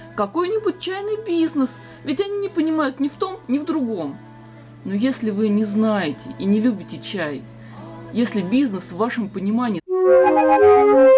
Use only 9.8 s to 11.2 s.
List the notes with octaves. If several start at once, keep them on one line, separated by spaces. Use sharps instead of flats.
F#4
C5
D#4 G#5
G#5
C5
G#5
G#4 F#5
C#4
C5